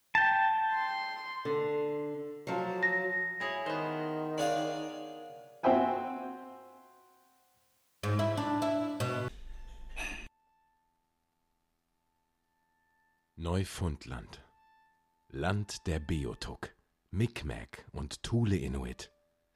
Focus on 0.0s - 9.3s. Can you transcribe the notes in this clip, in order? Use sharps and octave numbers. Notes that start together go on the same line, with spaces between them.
G5 A5
C6
D3
F3 F#3
A#6
E4 G#4 C#5
D#3 B3 C5
D4 G#4 C#5 D5 F5
C4 F#4 C5 E5 G5 G#5
G#2
E4
D4
E4
B2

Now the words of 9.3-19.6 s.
Neufundland. Land der Beotuk, Mi'kmaq und Thule Inuit.